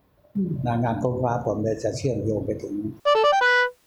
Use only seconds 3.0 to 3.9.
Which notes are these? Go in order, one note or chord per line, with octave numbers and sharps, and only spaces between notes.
D5
A4
D5
G5
B4